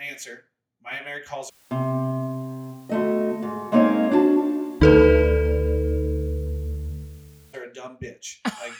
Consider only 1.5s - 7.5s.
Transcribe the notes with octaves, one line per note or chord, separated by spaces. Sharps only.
C3
D2 A3 D#5
G#2
G#3 A#3 C4 D#4 C#5 F5
D4 E4 F#4 A5
D2 D#4 A4 B4